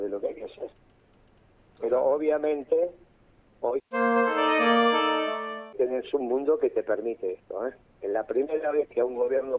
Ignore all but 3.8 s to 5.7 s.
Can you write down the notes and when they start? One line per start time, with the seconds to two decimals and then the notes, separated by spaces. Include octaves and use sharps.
3.93 A#3 C5
4.15 C5
4.26 D#4 A4
4.37 D5
4.48 D#5
4.59 A#3 D5
4.92 D#4 A4
5.26 A3